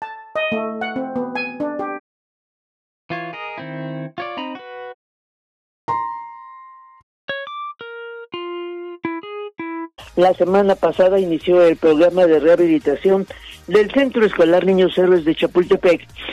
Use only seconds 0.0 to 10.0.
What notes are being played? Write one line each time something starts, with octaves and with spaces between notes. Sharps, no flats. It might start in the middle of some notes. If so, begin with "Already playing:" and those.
A5
D#5
A3
F#5
C4
B3
G#5
D4
G4
E3 F4 C#5
G#4 A#4 D#5
D#3 C4 E4
F4 C#5 D5
C4 D#4 A#5 B5
F#4 B4
A#5 C6
C#5
D6
A#4
F4
E4
G#4
E4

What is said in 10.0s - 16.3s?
la semana pasada inició el programa de rehabilitación del Centro Escolar Niños Héroes de Chapultepec,